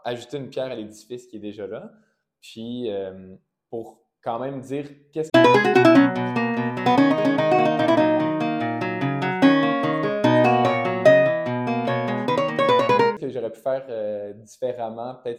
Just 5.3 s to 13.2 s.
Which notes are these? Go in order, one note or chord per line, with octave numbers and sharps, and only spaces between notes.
B2 E4
B4
G#3 G#4
F#4
B2 F#4
E4
F#3 C#4
B2
A#3
B2
F#3
B3
D#3 C#4
D#4
G#3
C#4
D#3 D#4
F#4
A#3
D#4
A#2 D#4
E4
F#3 D#4
D#3
A#3
A#2
F#3
C#3
F#3
D#3 C#4
A#3
D#3
G#3
B2 D#4
A#3 F#4
A#2 C#5
F#3
C#3 D#5
E3
B2
A#3
B2 C#5
G#3
D#3 B4
C#5
A#3
C#5
A#2 B4
C#5
G#3 B4
A#4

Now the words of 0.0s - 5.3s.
ajouter une pierre à l'édifice qui est déjà là. Puis euh, pour quand même dire qu'est-ce